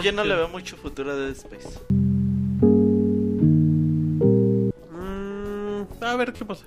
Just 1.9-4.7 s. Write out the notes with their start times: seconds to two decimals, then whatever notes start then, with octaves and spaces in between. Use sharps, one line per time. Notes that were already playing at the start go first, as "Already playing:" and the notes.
Already playing: F2 C3 G3
2.61 G2 G3 A#3 C#4 G#4
3.41 G2 D#3 A#3 D#4
4.21 A#2 G3 C4 G4 A#4